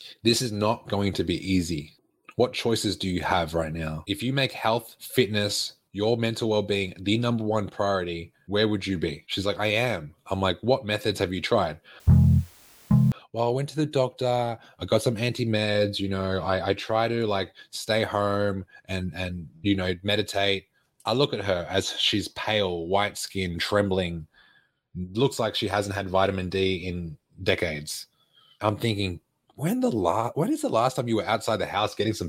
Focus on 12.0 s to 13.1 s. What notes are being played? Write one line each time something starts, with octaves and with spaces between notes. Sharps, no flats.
F2 C3 E3 G#3
C3 E3 G#3